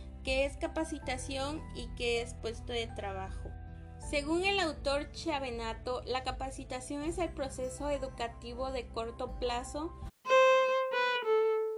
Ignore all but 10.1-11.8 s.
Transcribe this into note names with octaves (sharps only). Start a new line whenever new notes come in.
C5
B4
A4